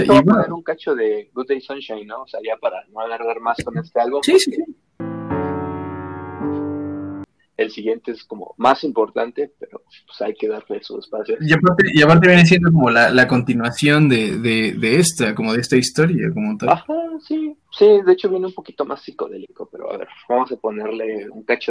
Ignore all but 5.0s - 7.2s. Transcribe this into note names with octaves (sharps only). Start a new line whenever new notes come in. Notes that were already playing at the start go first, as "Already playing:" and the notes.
Already playing: A2 E3 C4
F#2 D3 F#3
G2 D3 G3